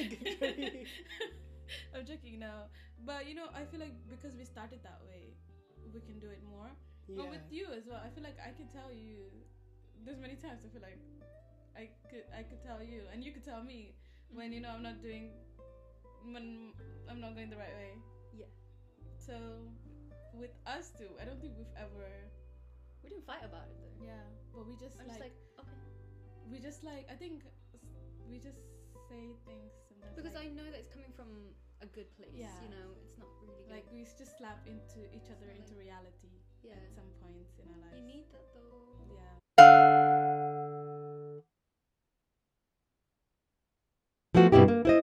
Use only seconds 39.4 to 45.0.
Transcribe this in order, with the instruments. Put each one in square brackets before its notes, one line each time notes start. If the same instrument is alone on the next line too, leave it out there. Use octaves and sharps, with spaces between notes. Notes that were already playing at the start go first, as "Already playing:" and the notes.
[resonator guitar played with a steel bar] D3 F5 F#5
[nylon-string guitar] F3 A3 B3 F#4
G2 B2 C4 E4 G4
A#3
E4 C5 D#5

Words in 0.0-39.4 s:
Good for you. I'm joking now. But you know, I feel like because we started that way, we can do it more. yeah. But with you as well, I feel like I can tell you. There's many times I feel like I could I could tell you, and you could tell me when you know I'm not mm-hmm. doing when I'm not going the right way. Yeah. So with us two, I don't think we've ever we didn't fight about it though yeah, but we just i'm like, just like okay we just like I think we just say things sometimes because like, i know that it's coming from a good place Yeah. you know it's not really good. like we just slap into each other Like- into reality yeah at some points in our lives. you need that though Yeah,